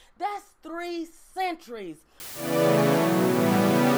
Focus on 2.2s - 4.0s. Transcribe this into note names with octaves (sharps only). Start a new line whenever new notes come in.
C#3 E3 B3 D5
C#3 E3 A3
B2 F#3 A3 C#5
A2 E3 G3 B3 B4
C#3 G3 B3 A4